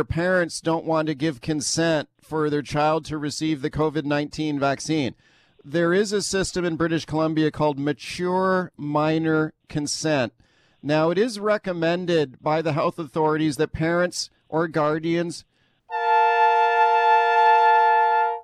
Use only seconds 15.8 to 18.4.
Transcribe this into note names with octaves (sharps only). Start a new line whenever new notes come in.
A#4 F5 A5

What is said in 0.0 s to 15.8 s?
parents don't want to give consent for their child to receive the COVID 19 vaccine there is a system in British Columbia called mature minor consent. Now, it is recommended by the health authorities that parents or guardians